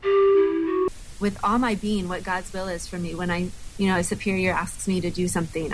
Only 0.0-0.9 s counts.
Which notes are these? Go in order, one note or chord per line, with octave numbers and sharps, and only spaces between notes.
G4
E4
F#4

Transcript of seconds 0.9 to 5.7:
with all my being what God's will is for me when I you know a superior asks me to do something.